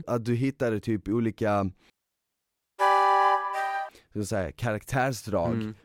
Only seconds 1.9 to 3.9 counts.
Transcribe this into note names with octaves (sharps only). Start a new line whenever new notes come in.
G4 D5 G#5 B5
D#5 G5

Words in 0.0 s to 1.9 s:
Att du hittade typ olika,